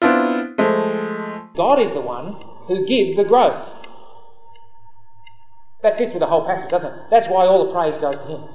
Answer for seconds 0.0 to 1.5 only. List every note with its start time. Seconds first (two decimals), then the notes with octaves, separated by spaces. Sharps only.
0.02 B3 C4 D4 E4 F4
0.58 F3 G#3 A3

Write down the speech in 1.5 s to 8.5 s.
God is the one who gives the growth. That fits with the whole passage, doesn't it? That's why all the praise goes to Him.